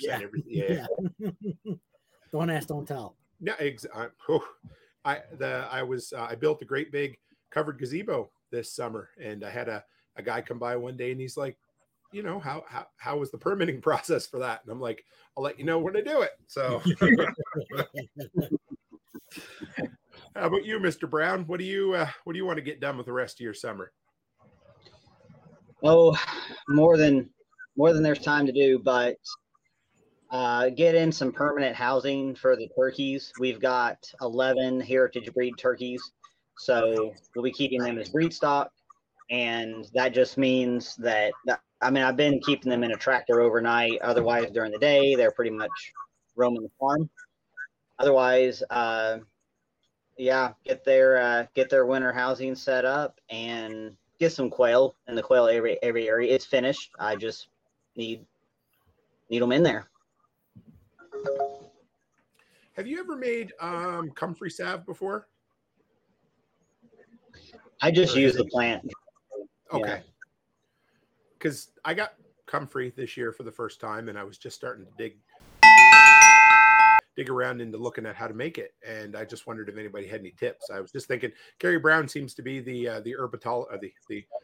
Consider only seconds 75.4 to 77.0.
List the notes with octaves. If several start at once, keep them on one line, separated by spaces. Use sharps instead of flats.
A5 B6
D#7
E6 G6 E7
D#7
A5 C7
E6 G6
A5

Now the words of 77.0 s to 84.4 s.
dig around into looking at how to make it, and I just wondered if anybody had any tips. I was just thinking, Kerry Brown seems to be the uh, the herbatol or the the